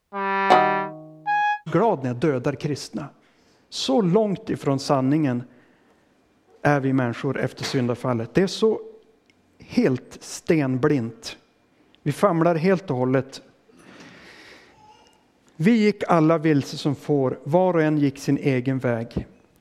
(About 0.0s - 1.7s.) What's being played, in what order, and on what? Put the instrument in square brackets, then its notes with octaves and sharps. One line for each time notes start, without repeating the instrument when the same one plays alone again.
[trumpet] G3
[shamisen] D#3 F#4
[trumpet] G#5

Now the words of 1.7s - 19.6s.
glad när jag dödar kristna. Så långt ifrån sanningen är vi människor efter syndafallet. Det är så helt stenblint. Vi famlar helt och hållet. Vi gick alla vilse som får, var och en gick sin egen väg.